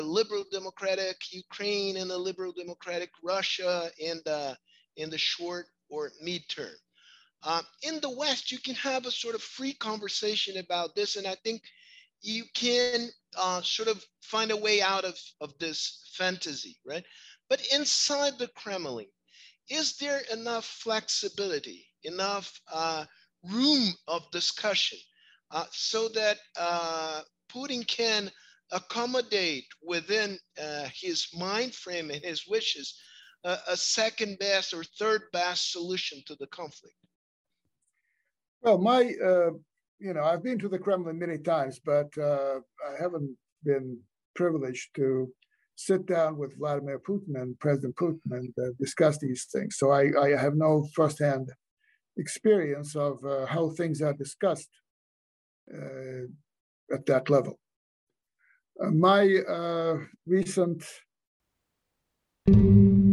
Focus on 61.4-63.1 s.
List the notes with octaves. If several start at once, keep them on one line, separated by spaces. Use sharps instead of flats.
G3
G#2
G3